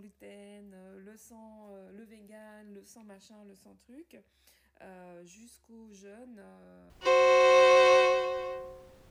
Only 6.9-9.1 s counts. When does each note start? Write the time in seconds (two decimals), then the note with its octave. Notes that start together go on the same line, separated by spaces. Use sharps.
7.03 F#4 C5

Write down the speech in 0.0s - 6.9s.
gluten, le sans le vegan, le sans machin, le sans truc. jusqu'au jeûne,